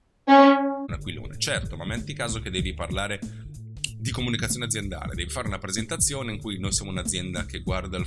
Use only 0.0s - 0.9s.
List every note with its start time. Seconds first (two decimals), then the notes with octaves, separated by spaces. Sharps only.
0.29 C#4